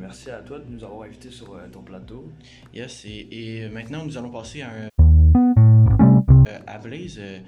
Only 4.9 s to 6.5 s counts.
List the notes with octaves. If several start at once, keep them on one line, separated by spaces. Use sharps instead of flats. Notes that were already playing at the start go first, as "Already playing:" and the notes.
D#2
B3
A2
D1 G#1
C3 G3 A3 C#4
C2 C3